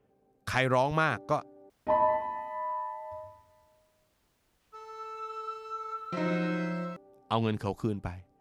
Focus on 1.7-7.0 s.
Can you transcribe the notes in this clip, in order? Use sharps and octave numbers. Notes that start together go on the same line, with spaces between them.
D#5 A5 B5
A4 E6
F3 F#3 D#4 C5 E5